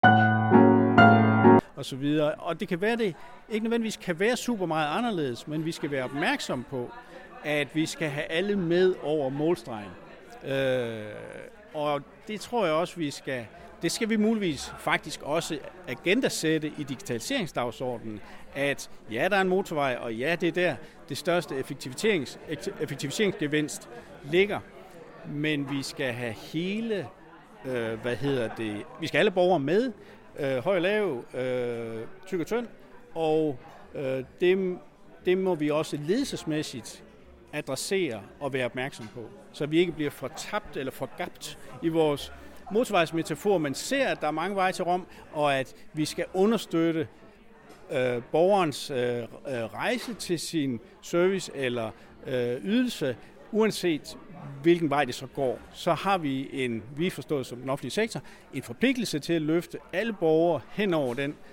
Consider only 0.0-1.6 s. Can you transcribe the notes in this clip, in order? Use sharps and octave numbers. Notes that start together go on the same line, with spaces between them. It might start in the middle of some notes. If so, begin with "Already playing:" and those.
A2 F#5 F#6
F#3 A#3 C#4
A2 F5 F6
F#3 A#3 C#4